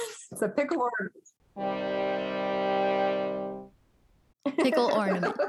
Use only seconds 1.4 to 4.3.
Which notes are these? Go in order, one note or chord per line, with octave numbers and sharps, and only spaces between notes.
C3 D#3 G3